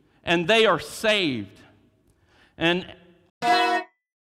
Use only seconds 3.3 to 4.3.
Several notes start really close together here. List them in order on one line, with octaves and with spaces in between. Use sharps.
A#3 E4 F#4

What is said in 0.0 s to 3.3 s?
and they are saved. And